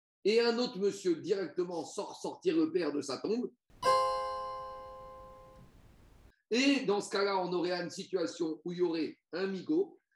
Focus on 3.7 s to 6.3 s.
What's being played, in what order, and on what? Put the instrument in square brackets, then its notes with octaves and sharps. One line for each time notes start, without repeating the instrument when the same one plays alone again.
[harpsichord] G#4 C5 F5 B5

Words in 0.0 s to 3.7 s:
et un autre monsieur directement sort sortir le père de sa tombe.